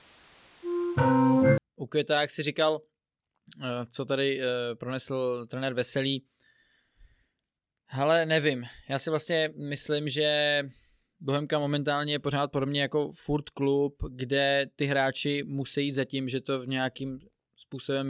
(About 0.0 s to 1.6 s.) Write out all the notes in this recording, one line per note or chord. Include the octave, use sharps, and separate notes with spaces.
F4
C3 C4 B4 A#5
C#2 A2 C5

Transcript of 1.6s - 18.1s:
u Květa, jak si říkal, eh, co tady eh, pronesl trenér Veselý, Hele, nevím. Já si vlastně myslím, že Bohemka momentálně je pořád podobně jako furt klub, kde ty hráči musí jít za tím, že to v nějakým způsobem